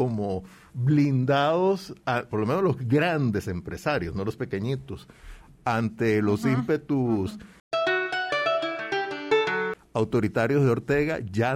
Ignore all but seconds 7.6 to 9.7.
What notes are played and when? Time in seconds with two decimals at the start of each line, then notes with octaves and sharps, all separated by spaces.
7.73 E5
7.87 F#4
8.12 F#5
8.32 D5
8.46 E5
8.62 E4
8.79 A3
8.92 G4
9.11 D4
9.31 A4
9.47 F#3